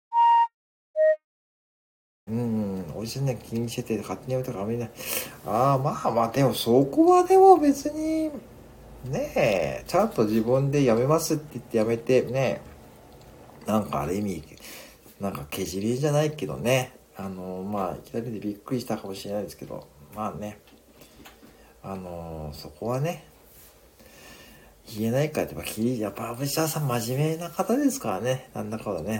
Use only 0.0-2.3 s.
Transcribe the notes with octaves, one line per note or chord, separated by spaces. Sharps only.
A#5
D#5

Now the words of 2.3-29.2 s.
うん、おじさんね、気にしてて、勝手にやめたからあんまりね。ああ、まあまあ、でもそこはでも別に、ねえ、ちゃんと自分でやめますって言ってやめて、ねえなんかある意味、なんかけじりじゃないけどね。あの、まあ、いきなりでびっくりしたかもしれないですけど、まあね、あの、そこはね、言えないかって、やっぱ、やっぱ、アブシャさん真面目な方ですからね。なんだかんだね。